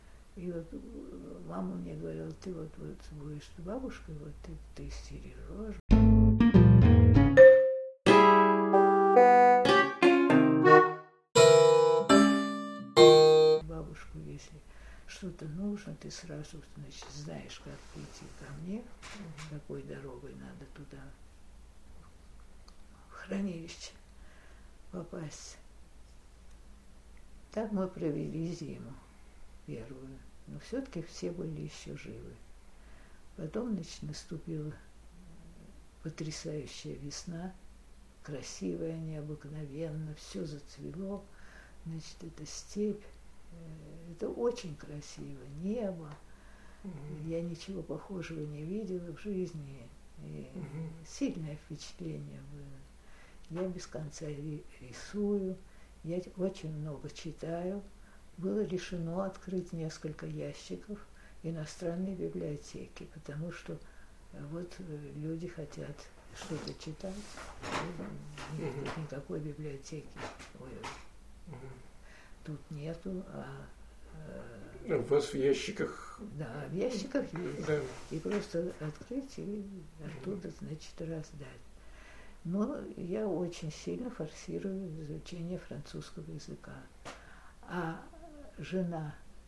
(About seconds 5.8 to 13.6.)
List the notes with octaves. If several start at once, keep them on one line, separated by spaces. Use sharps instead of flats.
G#1 A3
A#3
C#2 A#2 F3 G3
E2 G#2 A#3
G1 C#3 C#4
C5
G3 E4 G#4
G4
B3
C#4 G4
C#4 F4
C3 D#3
D#3 F#4
D3 E3 A#4 B4
G#3 C#4 G4 D5
D#3 F4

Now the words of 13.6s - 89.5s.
бабушку, если что-то нужно, ты сразу, значит, знаешь, как прийти ко мне, какой дорогой надо туда, в хранилище попасть. Так мы провели зиму первую, но все-таки все были еще живы. Потом, значит, наступила потрясающая весна– красивая, необыкновенно, все зацвело. Значит, это степь, э, это очень красиво, небо. Угу. Я ничего похожего не видела в жизни. И угу. Сильное впечатление было. Я без конца рисую, я очень много читаю. Было решено открыть несколько ящиков иностранной библиотеки, потому что э, вот э, люди хотят что-то читать. Нет никакой библиотеки. Ой, тут нету, а У вас в ящиках? Да, в ящиках есть. Да. И просто открыть и оттуда, значит, раздать. Но я очень сильно форсирую изучение французского языка. А жена